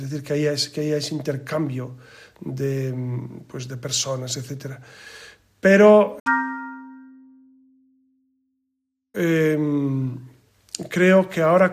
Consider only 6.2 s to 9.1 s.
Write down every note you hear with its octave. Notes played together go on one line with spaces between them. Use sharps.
C4 A#5 D6 F6 G6 A#6